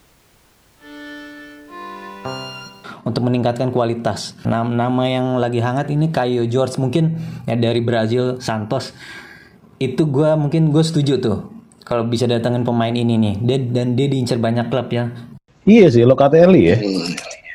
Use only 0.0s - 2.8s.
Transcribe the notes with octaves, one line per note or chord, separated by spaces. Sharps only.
D4 A4
G3 F4 B4
C3 F6